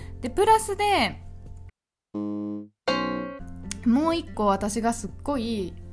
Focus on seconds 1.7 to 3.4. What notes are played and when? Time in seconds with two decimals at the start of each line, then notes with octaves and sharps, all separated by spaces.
2.14 G#2
2.88 B1 C#4 C5